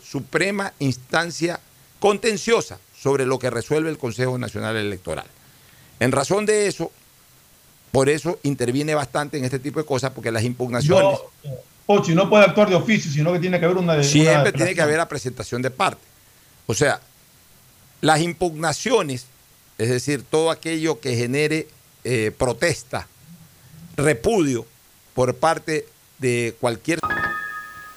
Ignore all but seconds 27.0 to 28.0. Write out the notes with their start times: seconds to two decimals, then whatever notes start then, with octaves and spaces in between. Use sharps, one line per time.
27.03 D#6
27.10 G#6
27.17 A6
27.24 G#6